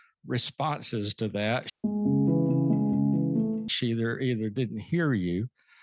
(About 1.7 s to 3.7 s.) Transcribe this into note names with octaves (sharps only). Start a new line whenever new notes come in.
G#3
C#3
E3
C#3
G#3
C#3
E3
A3